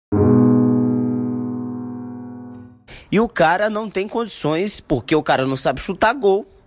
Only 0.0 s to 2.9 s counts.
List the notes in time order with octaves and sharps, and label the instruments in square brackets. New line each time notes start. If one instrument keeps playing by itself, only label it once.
[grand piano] G#2 B2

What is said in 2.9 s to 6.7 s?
E o cara não tem condições, porque o cara não sabe chutar gol.